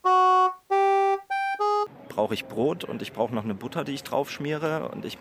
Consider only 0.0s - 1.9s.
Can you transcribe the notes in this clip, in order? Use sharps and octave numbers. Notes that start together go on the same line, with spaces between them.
F#4
G4
G5
G#4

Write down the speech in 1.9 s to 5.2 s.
brauche ich Brot und ich brauche noch eine Butter, die ich drauf schmiere und ich